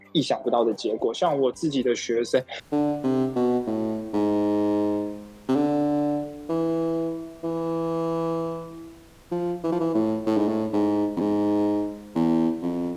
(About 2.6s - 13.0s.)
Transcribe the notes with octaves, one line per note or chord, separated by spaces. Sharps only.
D3
C3
B2
A2
G#2
C3
D3
E3
E3
F3
E3
F3
E3
A2
A2
G#2
A2
G#2
F2
G#2
E2
F2